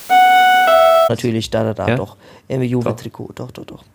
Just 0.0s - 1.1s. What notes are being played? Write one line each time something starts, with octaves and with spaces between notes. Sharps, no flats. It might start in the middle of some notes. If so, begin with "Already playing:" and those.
F#5
E5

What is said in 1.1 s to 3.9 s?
natürlich, da, da, da, Ja? doch. Im Juve-Trikot, doch, doch, doch.